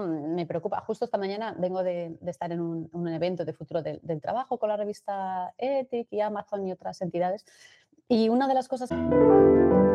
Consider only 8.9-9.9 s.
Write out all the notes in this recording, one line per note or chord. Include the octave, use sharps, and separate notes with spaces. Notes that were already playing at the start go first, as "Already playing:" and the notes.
Already playing: E2 E4
D3 B4
A4
G4
E2 F4
F4
G3 B4